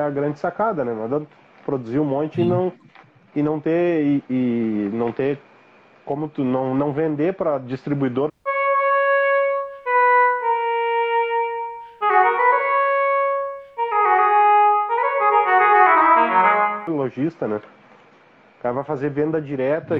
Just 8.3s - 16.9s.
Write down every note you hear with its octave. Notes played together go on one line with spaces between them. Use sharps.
C#5
C#5
B4
A#4
G#4
F#4
A#4
B4
C#5
A#4
G#4
F#4
G#4
A#4
B4
C#5
G#4
A#4
F#4
G#4
F#4
E4
D#4
E4
A#3
F#3
G#3